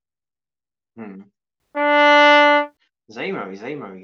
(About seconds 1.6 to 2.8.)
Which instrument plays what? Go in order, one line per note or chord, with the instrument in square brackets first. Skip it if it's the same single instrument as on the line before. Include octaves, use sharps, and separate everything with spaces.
[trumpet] D4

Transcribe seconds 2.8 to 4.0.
Zajímavý, zajímavý.